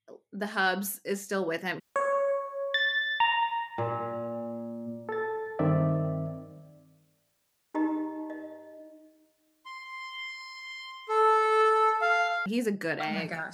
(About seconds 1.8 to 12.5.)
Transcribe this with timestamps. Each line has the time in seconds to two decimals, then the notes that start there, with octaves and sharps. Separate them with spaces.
1.96 C#5
2.74 A6
3.20 A#5
3.78 A#2
5.09 A4 A6
5.59 G2 D#3 C4 D5 E5
7.74 D#4 G4 D#5 A#5
8.30 D#5
9.66 C6
11.09 A4
12.01 F5